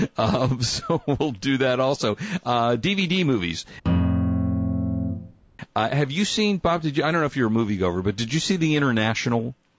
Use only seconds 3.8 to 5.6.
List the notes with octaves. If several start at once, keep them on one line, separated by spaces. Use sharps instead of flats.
F2 A2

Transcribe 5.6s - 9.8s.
Uh, have you seen Bob? Did you? I don't know if you're a moviegoer, but did you see the International?